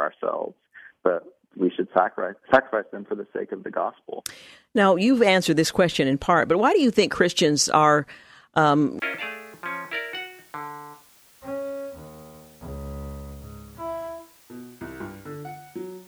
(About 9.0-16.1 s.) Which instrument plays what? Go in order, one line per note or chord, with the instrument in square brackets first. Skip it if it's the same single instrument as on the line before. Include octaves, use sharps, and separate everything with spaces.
[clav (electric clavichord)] C#4 E4 F4 A#4 D#5
A3 G#4 D5 F5 A5
F3 C#4
E4 A#4 D5
F#4 F#5
D3
[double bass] C#4
D#2
C#2
G#2
E4
[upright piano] B2
C2
G2
D3
F#5
F#3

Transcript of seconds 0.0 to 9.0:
ourselves, but we should sacrifice sacrifice them for the sake of the gospel. Now, you've answered this question in part, but why do you think Christians are um,